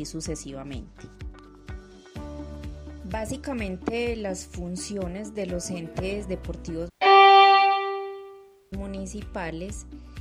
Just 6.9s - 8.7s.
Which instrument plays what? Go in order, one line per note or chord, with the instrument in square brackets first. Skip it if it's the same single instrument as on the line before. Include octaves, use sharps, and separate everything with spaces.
[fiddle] G4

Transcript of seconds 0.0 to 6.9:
sucesivamente. Básicamente las funciones de los entes deportivos